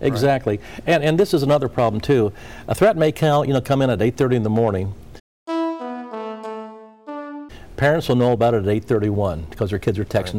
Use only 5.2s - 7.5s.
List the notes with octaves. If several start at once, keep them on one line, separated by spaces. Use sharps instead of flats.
E4
B3
A3
A3
D4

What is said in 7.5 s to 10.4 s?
Parents will know about it at 8:31 because their kids are texting right.